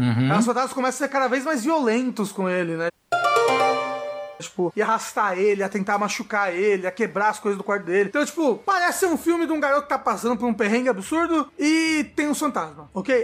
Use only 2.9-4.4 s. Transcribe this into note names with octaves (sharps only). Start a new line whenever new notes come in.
F5
D5
A#4
C4
D5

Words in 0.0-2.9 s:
Aí os fantasmas começam a ser cada vez mais violentos com ele, né?